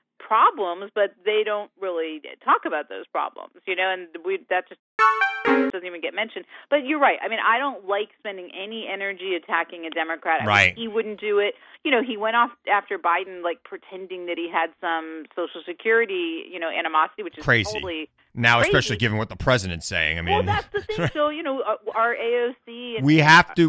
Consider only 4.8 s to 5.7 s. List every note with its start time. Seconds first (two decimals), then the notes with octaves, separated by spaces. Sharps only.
4.99 A4 C#6 E6 F#6
5.21 G5
5.45 C4 C#4 G#4 A#4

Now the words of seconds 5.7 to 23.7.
doesn't even get mentioned. But you're right. I mean, I don't like spending any energy attacking a Democrat. I mean, Right. he wouldn't do it. You know, he went off after Biden, like pretending that he had some Social Security, you know, animosity, which is Crazy. totally Now, crazy. especially given what the president's saying, I mean, well, that's the thing. So, you know, uh, our AOC and we have to.